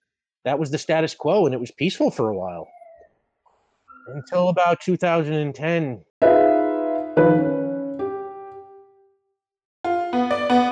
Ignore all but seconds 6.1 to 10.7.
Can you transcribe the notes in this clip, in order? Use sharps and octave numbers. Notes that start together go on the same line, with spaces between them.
D#4 F4 G#4 B4 E5
D#3 F3 B4
C#4
G4
F4
B3
D5
B3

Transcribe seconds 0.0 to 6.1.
that was the status quo, and it was peaceful for a while. Until about 2010,